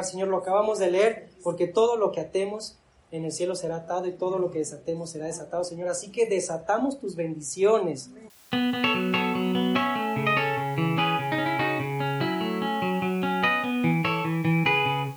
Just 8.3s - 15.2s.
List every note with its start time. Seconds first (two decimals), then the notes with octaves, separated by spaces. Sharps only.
8.53 B3
8.73 B3
8.84 A4 C#5
8.94 F#3
9.14 B3 A4 C#5
9.35 F#3
9.55 B3
9.75 C#4 C#5 E5
9.96 A3
10.16 C#3
10.27 D#5
10.37 C#4 A4 C#5
10.57 C#3
10.78 E3
10.98 C#4 G#4 B4
11.19 C#3
11.32 D#4
11.38 C#4
11.46 E4
11.59 C#3 D#4 F#4
11.80 C#3
12.00 C#4
12.20 F#3 E4
12.41 A3
12.62 C#4
12.82 F#3
13.02 F#3
13.23 C#4
13.43 B3 B4 D#5
13.64 B3
13.84 E3
14.04 E3 A4 C#5
14.25 E3
14.45 E3
14.66 C#3 G#4 B4
14.86 C#3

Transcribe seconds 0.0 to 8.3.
Señor. Lo acabamos de leer porque todo lo que atemos en el cielo será atado y todo lo que desatemos será desatado, Señor. Así que desatamos tus bendiciones